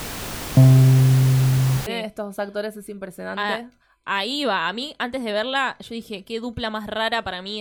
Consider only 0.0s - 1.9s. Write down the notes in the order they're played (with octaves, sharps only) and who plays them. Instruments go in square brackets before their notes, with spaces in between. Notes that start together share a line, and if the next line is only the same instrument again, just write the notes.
[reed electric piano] C3